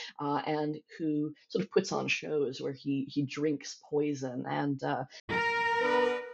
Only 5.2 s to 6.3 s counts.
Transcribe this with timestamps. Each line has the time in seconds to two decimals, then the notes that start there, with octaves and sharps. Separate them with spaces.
5.32 A#4
5.81 B3 D4 B4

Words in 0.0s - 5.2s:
uh, and who sort of puts on shows where he he drinks poison and uh,